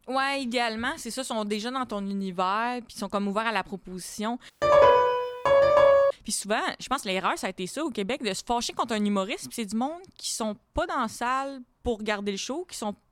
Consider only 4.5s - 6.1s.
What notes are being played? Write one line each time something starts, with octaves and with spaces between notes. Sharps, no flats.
D5
C#5
B4
C#5
D5
C#5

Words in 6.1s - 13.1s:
Puis souvent, je pense que l'erreur, ça a été ça au Québec, de se fâcher contre un humoriste, puis c'est du monde qui sont pas dans la salle pour regarder le show, qui sont